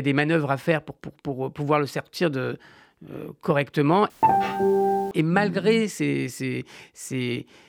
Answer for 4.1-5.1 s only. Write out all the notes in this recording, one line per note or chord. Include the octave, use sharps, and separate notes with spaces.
A5
G3 G5
G3